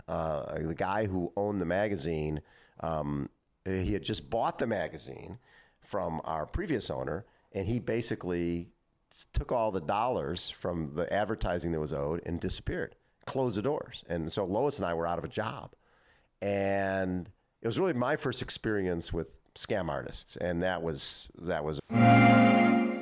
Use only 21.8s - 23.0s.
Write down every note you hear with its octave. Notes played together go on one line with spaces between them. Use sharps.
A#2 G#3 A#3 C4 C#4 F5